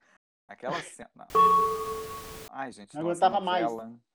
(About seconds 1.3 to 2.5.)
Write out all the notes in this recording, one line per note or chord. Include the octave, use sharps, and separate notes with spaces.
A4 C#6